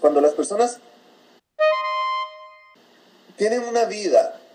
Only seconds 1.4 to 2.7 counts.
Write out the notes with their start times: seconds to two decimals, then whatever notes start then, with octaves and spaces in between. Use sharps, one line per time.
1.60 D#5
1.72 C6
1.83 C6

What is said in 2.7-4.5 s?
tienen una vida